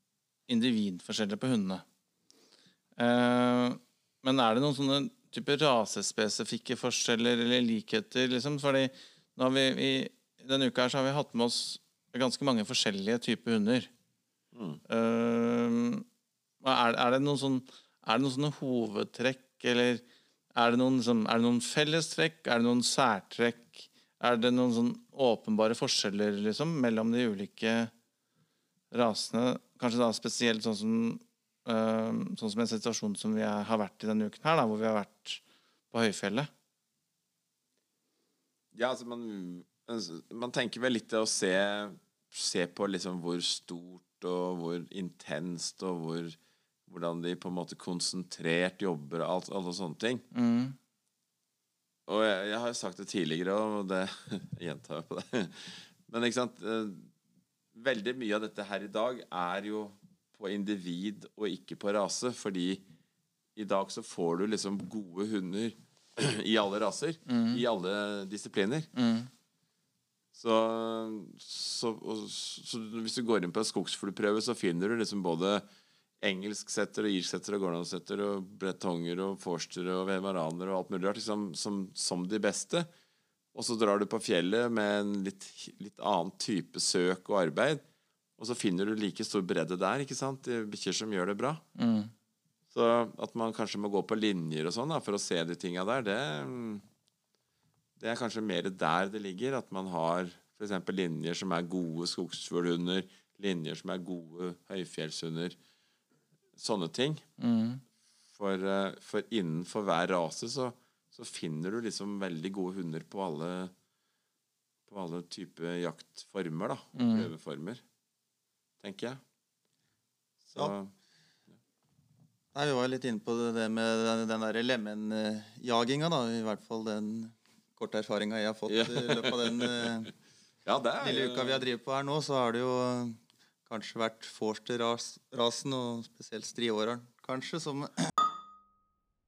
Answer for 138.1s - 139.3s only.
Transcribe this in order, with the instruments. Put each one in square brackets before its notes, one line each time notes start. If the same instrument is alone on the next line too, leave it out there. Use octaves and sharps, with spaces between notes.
[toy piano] D#6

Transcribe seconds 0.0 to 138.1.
individforskjeller på hundene. Eh, men er det noen sånne type rasespesifikke forskjeller eller likheter? Liksom? Fordi nå har vi, i denne uka her så har vi hatt med oss ganske mange forskjellige typer hunder. Eh, er, er, det noen sånn, er det noen sånne hovedtrekk, eller er det noen, liksom, er det noen fellestrekk? Er det noen særtrekk? Er det noen sånn åpenbare forskjeller liksom, mellom de ulike rasene? Kanskje da spesielt sånn som, sånn som en situasjon som vi har vært i denne uken, her da, hvor vi har vært på høyfjellet. Ja, altså man, man tenker vel litt til å se, se på liksom hvor stort og hvor intenst og hvor, hvordan de på en måte konsentrert jobber og alt, alle sånne ting. Og jeg, jeg har sagt det tidligere, og det jeg gjentar jeg på det. Men ikke sant eh, Veldig mye av dette her i dag er jo på individ og ikke på rase, fordi i dag så får du liksom gode hunder i alle raser. I alle disipliner. Så, så, og, så hvis du går inn på en skogsfuglprøve, så finner du liksom både engelsksetter og irsksetter og gordonsetter og bretonger og forster og vemaraner og alt mulig rart liksom, som, som de beste. Og så drar du på fjellet med en litt, litt annen type søk og arbeid, og så finner du like stor bredde der, ikke sant? Er Bikkjer som gjør det bra. Så at man kanskje må gå på linjer og sånn da, for å se de tinga der, det, det er kanskje mer der det ligger. At man har f.eks. linjer som er gode skogsfuglhunder, linjer som er gode høyfjellshunder. Sånne ting. For, eh, for innenfor hver rase så, så finner du liksom veldig gode hunder på alle på alle typer jaktformer, da. Prøveformer. Tenker jeg. Så Ja. Nei, Vi var litt inne på det, med den, den der lemenjaginga, da. I hvert fall den korte erfaringa jeg har fått i løpet av den Ja, er lille uka vi har drevet på her nå, så har det jo kanskje vært Forster-rasen, og spesielt striåreren, kanskje, som